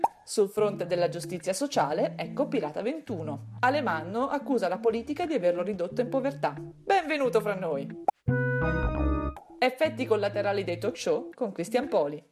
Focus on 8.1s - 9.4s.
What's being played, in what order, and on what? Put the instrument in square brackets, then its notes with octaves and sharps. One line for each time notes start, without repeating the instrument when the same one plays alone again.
[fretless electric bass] C3 B3 C4 [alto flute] B4
[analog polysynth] C2 D#4 D#6 [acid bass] E3
[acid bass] G#1
[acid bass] C#2 [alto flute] D4